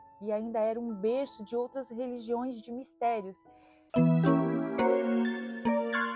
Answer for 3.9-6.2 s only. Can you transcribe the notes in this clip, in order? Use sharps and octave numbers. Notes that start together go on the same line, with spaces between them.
E3 B3 E5
A#3 C#4 E4 G4
A#3 F#4 C5 C#5
A6
A#3 A#4 D5
C6 C#6 F6 F#6 G#6 A6